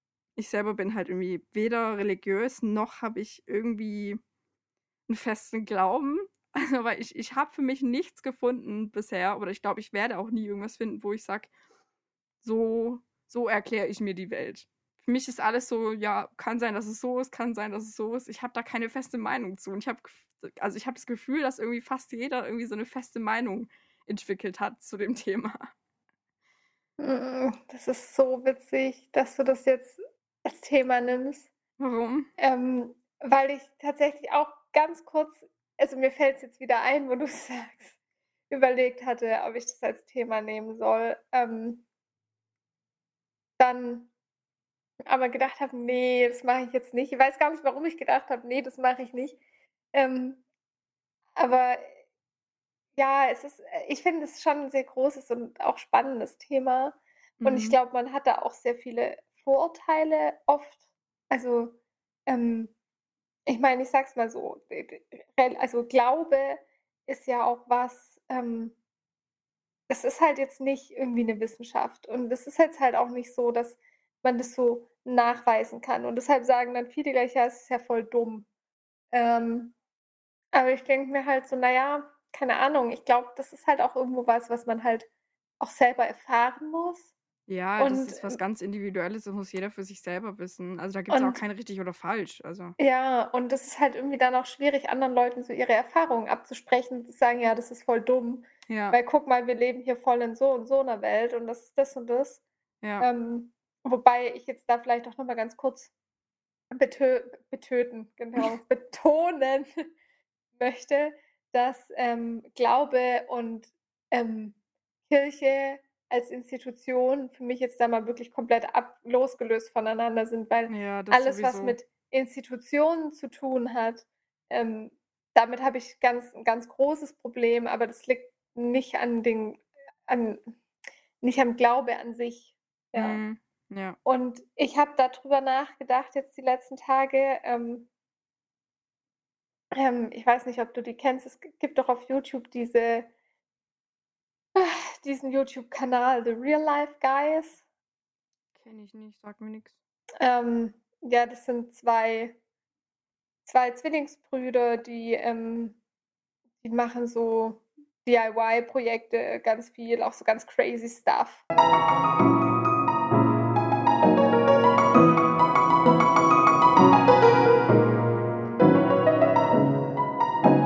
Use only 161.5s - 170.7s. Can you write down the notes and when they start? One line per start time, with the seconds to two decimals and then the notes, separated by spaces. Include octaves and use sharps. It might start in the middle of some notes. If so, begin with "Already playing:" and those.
Already playing: E3 B3 E5 G#5
161.58 A#5
161.73 C#6
161.88 C#6
162.04 D#6
162.19 A#2 F#3 C#4 E4 C#6
162.42 D#6
162.65 D#6
162.88 A#5
163.11 A#2 G#3 C#4 E4
163.56 G#5
163.72 G#5
163.87 A#5
164.03 F#3 A#3 D#4 G#5
164.17 C#5
164.33 A#4
164.48 C#5
164.64 B5
164.78 C#6
164.94 E3 B3 E4 D#6
165.17 C#6
165.39 B5
165.55 C#6
165.70 B5
165.85 E3 B3 E4 B5
166.00 C#6
166.16 C#6
166.31 D#6
166.47 C#6
166.62 B5
166.77 B2 F#3 C#4 A#5
166.93 G#5
167.08 B4
167.22 A#4
167.46 A#4
167.69 A#2 G#3 D#4
168.60 D#3 F#3 C#4 E4 B4
168.75 C#5
168.90 C#5
169.06 D#5
169.21 E5
169.36 A#5
169.51 C#3 G#3 B3 D#4
169.97 B5
170.20 A#5
170.43 C#3 F#3 B3 D#4 G#5